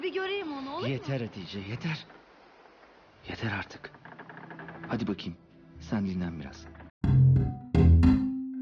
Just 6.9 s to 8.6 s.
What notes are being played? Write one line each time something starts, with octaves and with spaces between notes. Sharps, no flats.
F1
B3
E2
C4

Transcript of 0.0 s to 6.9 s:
Bir göreyim onu olur mu? Yeter Hatice yeter. Yeter artık. Hadi bakayım. Sen dinlen biraz.